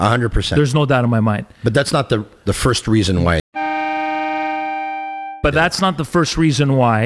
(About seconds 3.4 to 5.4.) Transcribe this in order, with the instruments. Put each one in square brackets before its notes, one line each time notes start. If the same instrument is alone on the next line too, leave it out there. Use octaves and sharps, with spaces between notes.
[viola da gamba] D#4 [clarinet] G5